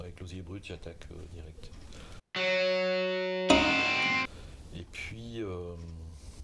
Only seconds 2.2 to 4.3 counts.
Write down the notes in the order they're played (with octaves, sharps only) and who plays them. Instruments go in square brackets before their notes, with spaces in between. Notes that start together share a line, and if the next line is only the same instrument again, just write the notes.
[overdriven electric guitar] F#3
[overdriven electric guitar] C4 F#4 [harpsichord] D#4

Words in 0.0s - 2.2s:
Avec l'osier brut, j'attaque euh, direct.